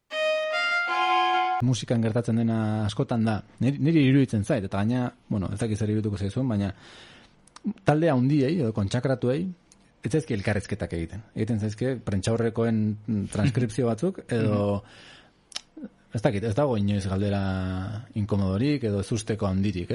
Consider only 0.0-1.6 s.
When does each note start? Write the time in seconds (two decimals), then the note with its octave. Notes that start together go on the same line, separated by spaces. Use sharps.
0.11 D#5
0.52 F5
0.87 F4 F#5 G#5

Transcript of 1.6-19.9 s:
musikan gertatzen dena askotan da. Niri, niri iruditzen zait, eta gaina bueno, ez dakiz zer irutuko zaizuen, baina talde handiei, edo kontsakratuei ez zaizki elkarrezketak egiten. Egiten zaizke prentxaurrekoen transkripzio batzuk, edo ez dakit, ez dago inoiz galdera inkomodorik, edo ez usteko handirik,